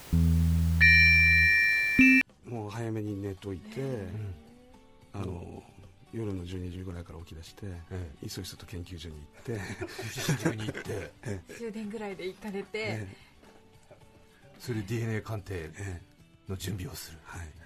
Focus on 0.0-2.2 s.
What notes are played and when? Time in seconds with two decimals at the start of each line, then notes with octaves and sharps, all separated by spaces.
0.13 E2
0.81 A6 A#6 D7
1.99 C4 D7 E7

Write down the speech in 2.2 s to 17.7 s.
もう早めに寝といて、あの 夜の12時ぐらいから起き出して、えいそいそと研究所に行って、中に行って。終電ぐらいで行かれて、え それで DNA 鑑定ええ の準備をする。はい、